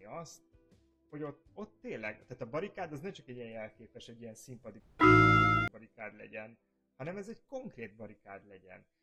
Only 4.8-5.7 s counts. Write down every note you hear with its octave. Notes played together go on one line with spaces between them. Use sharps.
A1 D#4 F#4 F5 E6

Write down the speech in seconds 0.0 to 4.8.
azt, hogy ott, ott tényleg, tehát a barikád az ne csak egy ilyen jelképes, egy ilyen színpadi